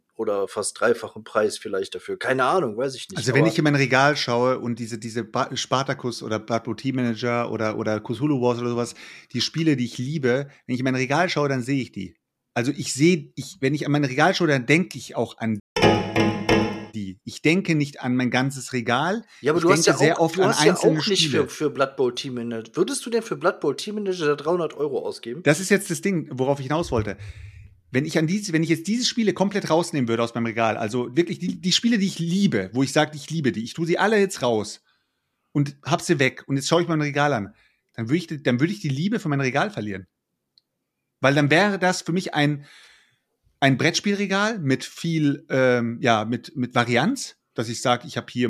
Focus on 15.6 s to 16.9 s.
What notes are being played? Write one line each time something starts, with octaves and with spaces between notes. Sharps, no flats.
A4
A2 F#3 A3 G#4
A2 G#3
A2 G#3 A4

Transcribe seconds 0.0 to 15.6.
oder fast dreifachen Preis vielleicht dafür. Keine Ahnung, weiß ich nicht. Also wenn ich in mein Regal schaue und diese, diese Ba- Spartacus oder Blood Bowl Team Manager oder, oder Cthulhu Wars oder sowas, die Spiele, die ich liebe, wenn ich in mein Regal schaue, dann sehe ich die. Also ich sehe, ich, wenn ich an mein Regal schaue, dann denke ich auch an